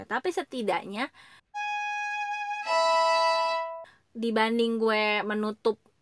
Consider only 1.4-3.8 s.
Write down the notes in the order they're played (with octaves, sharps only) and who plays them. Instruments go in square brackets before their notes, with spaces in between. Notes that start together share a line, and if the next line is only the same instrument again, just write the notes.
[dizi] G#5
[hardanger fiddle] E5 B5 [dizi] A5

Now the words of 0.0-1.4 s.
Tapi setidaknya